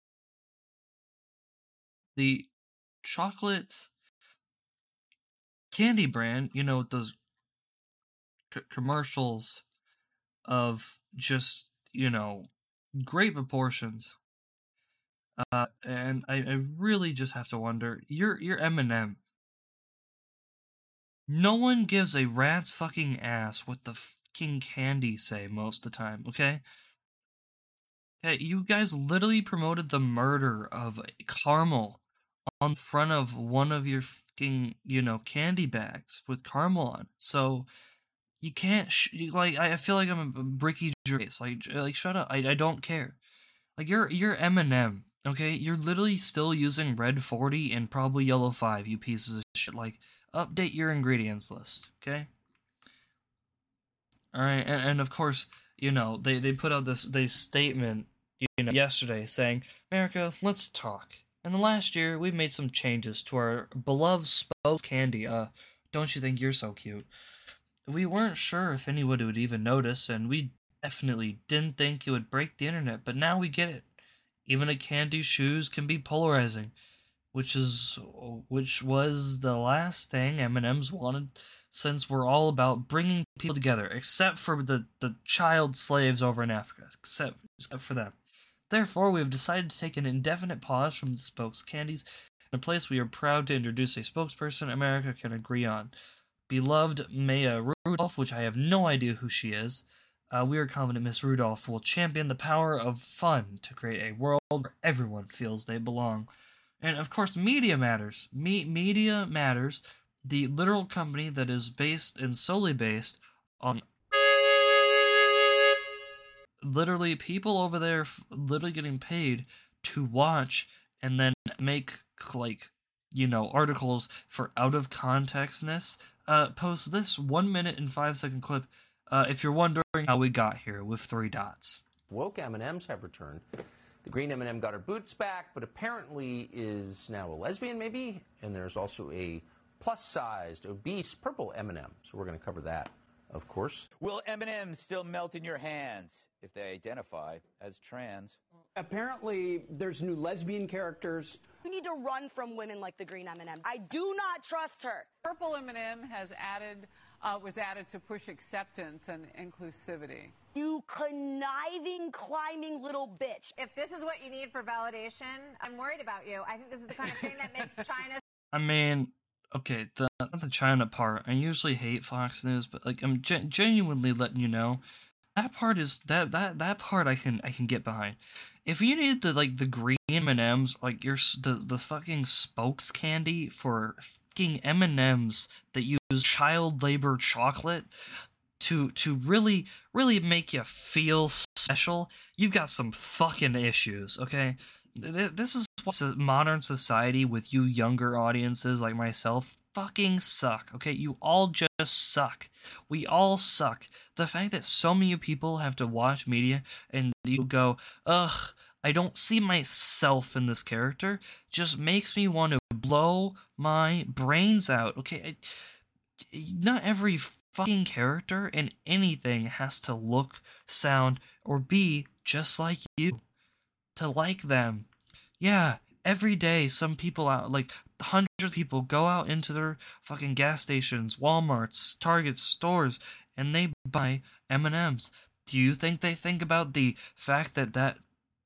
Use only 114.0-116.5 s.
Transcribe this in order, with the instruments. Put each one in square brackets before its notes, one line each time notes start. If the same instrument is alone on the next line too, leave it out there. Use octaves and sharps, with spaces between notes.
[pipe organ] G#4 C#5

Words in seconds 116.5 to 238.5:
literally people over there f- literally getting paid to watch and then make like you know articles for out of contextness uh post this one minute and five second clip uh if you're wondering how we got here with three dots. Woke m&ms have returned the green m&m got her boots back but apparently is now a lesbian maybe and there's also a plus-sized, obese purple M&M. So we're going to cover that, of course. Will M&Ms still melt in your hands if they identify as trans? Apparently, there's new lesbian characters. We need to run from women like the green M&M. I do not trust her. Purple M&M has added uh, was added to push acceptance and inclusivity. You conniving, climbing little bitch. If this is what you need for validation, I'm worried about you. I think this is the kind of thing that makes China I mean, okay, the the China part. I usually hate Fox News, but like I'm gen- genuinely letting you know that part is that that that part I can I can get behind. If you need the like the green M and M's, like your the the fucking spokes candy for fucking M and M's that use child labor chocolate to to really really make you feel special, you've got some fucking issues. Okay, this is what modern society with you younger audiences like myself fucking suck. Okay, you all just suck. We all suck. The fact that so many people have to watch media and you go, ugh. I don't see myself in this character. Just makes me want to blow my brains out. Okay, I, not every fucking character in anything has to look, sound, or be just like you. To like them. Yeah, every day some people out, like hundreds of people, go out into their fucking gas stations, Walmarts, Targets, stores, and they buy M&Ms. Do you think they think about the fact that that